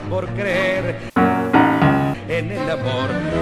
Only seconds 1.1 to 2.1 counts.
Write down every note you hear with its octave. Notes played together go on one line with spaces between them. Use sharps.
F#2 A#2 F#3
A1 D#4 F#5 A#5
C#2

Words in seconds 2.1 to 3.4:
en el amor.